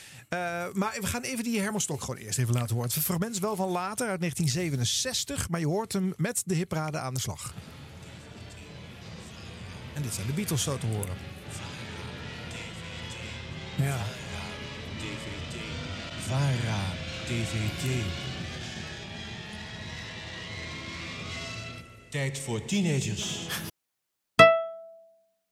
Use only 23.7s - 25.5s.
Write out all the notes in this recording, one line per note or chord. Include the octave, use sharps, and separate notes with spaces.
E5